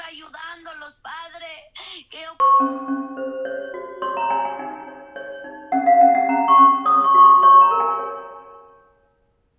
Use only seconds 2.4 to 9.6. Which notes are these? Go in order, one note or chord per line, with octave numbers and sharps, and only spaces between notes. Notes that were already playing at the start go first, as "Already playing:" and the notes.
Already playing: C5 C#6
C#4
C#4
C5
C#5
F#4
C#5 C6
A#5
C#5 G#5
G#5
D#4 G#5
C#5
C#5
D#4
C#4 F#5
F5
C#4 F#5
F#5
C#4 A#5
C#6
C#4
C#5 D#6
C#6
F#4 C#6
C6
C#5 C#6
A#5
A#4
G#5
C#5